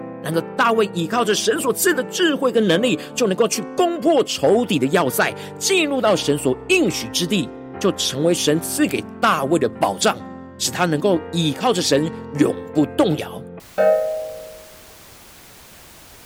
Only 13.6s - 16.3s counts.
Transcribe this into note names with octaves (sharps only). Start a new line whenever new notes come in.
A#4 C5 C#5 D#5 E5 G5